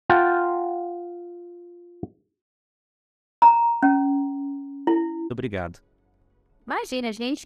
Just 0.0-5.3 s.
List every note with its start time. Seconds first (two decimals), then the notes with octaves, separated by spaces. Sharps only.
0.10 F4 F#5 G5 A5
3.42 A#5
3.83 C#4
4.87 E4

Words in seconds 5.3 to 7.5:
obrigado. Imagina, gente